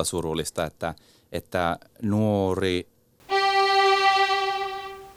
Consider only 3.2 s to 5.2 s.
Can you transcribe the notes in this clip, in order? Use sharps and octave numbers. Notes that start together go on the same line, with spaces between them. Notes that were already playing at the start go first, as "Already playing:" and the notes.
G4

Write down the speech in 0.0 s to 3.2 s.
surullista, että, että nuori,